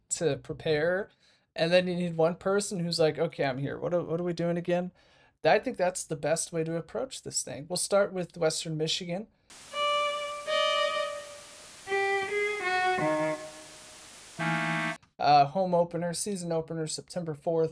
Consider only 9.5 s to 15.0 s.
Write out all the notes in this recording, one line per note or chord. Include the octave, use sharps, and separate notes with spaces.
D5
D5 D#5
G4
G#4
F#4
D#3
E3 A3 A#3 D#4 G#5 F6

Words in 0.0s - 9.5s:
to prepare, and then you need one person who's like, okay, I'm here. What are, what are we doing again? I think that's the best way to approach this thing. We'll start with Western Michigan.